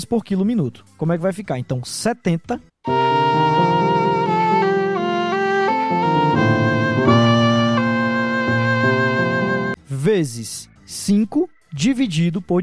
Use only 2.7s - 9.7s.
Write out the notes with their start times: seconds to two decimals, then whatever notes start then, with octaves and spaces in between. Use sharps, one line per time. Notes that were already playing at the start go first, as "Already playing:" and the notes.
2.87 C3 A#4
3.11 D3
3.34 D#3
3.58 F3
3.81 G3
4.04 G3
4.27 F3 A4
4.51 G3
4.62 G4
4.74 G3
4.97 A3 F4
5.32 G4
5.68 C4 A4
5.90 F3
6.03 D#3 A#4
6.14 D3
6.33 A#2
6.38 A2 C5
6.97 C3
7.07 A#2 D5
7.78 C5
8.48 A#2
8.83 C3
9.18 F3
9.41 G3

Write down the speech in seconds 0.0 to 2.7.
por quilo minuto. Como é que vai ficar? Então 70